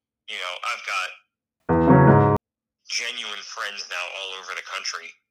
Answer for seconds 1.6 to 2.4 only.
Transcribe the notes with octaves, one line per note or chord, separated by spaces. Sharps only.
E2
C#3 F#3 C#4
G#2